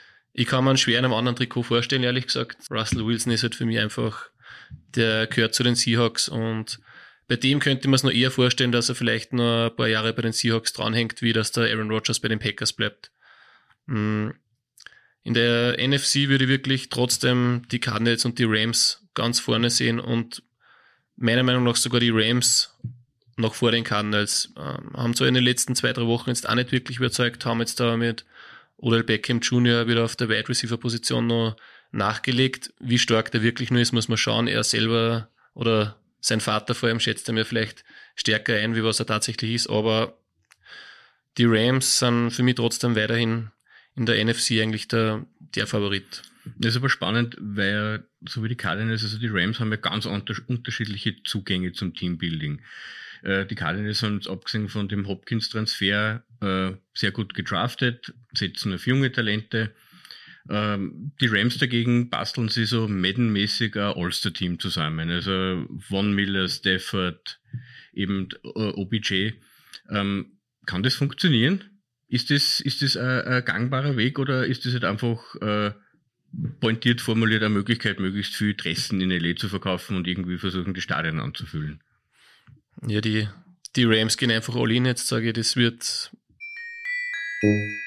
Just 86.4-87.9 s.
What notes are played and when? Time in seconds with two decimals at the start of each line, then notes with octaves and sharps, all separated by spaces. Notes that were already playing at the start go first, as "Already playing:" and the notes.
Already playing: D7
86.57 A#6
86.85 B6
87.14 G#6
87.41 G#2 D#7
87.70 D#7